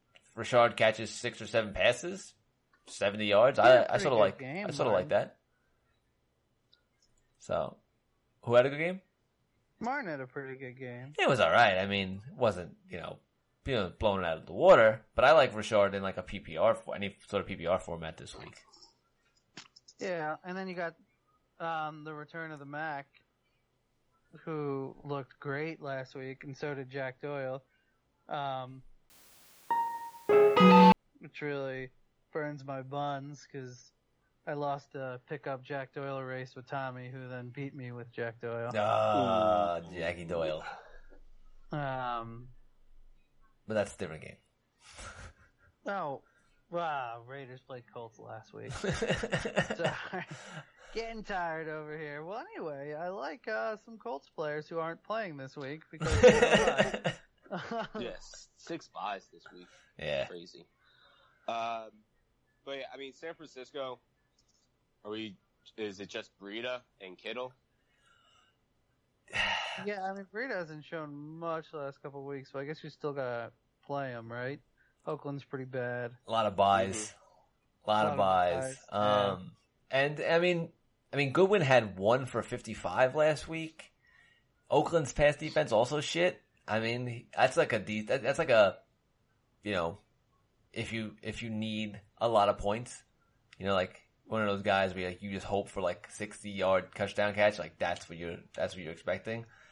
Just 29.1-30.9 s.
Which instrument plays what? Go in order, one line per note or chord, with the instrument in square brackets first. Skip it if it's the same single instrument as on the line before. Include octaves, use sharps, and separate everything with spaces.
[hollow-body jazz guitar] A#5
G#4 C#5 E5
[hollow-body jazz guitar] F#3 B4 [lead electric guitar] G#4
[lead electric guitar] A3 A5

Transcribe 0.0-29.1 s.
Richard catches six or seven passes, seventy yards. He had a I, I pretty sort of like, game, I sort of like that. So, who had a good game? Martin had a pretty good game. It was alright. I mean, it wasn't, you know, you know, blown out of the water, but I like Richard in like a PPR, for any sort of PPR format this week. Yeah, and then you got um, the return of the Mac, who looked great last week, and so did Jack Doyle, um,